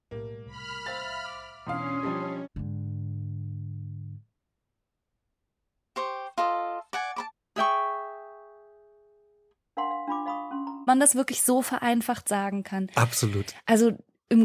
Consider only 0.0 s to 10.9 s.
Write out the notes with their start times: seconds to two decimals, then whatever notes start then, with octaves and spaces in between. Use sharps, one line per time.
0.11 B1 A2 G3 A#3
0.46 C2 B5 F6
0.86 C5 E5 F5 A6
1.25 D6
1.67 E2 B2 C#4 D4 F4 F5 C6 D#6
2.03 F3 G3 D#5 A5
2.56 G#2 D3
5.96 G4 C5 C#6
6.38 F4 A4 D#5
6.93 D5 F#5 G#5
7.16 A5 B5 D6
7.56 G#4 E5 G5 C#6
9.77 D4 A#4 F5 F#5 A#5 C6
9.91 F5
10.08 D4 F4 B5 D6
10.26 D#5 F5 B5 C#6 D#6
10.51 C#4 C6
10.67 A#5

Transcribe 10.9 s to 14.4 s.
man das wirklich so vereinfacht sagen kann. Absolut. Also im